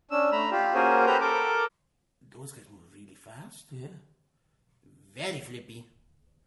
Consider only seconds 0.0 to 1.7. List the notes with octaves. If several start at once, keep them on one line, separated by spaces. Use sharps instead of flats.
C#4 D4 E6
A3 A#5 B5
F4 G4
A#3 C#4 F#4 G#4 A#4 C5
G4 A4 B4 C5 A#5 G6
A4 A#4 D6